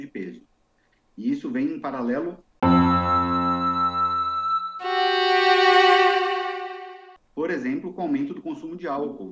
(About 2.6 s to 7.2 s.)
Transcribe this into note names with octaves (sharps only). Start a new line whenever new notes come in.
F2 E6
F#4 G4